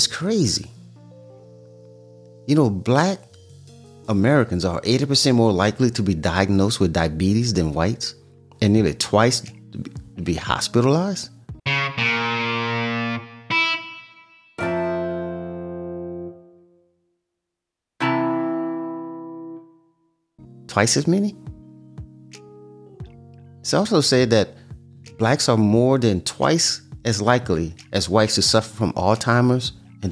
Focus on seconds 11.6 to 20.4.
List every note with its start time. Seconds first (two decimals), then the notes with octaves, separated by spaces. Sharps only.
11.67 C#3
11.98 A#2
13.51 E4
14.58 F2 F3 A#4 E5 A5
18.00 C3 E3 E4 A5 A#5